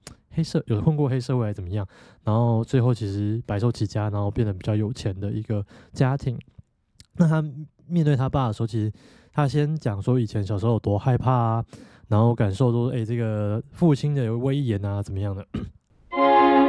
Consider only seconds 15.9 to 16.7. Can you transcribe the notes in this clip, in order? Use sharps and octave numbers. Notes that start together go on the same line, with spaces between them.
C#4 F4 G#4 C6